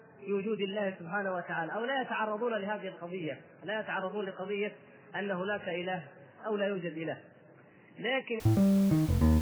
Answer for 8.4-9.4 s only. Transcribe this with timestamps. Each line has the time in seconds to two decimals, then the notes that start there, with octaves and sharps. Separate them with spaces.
8.45 A2
8.57 G3
8.91 D#3
9.08 F1
9.21 D#2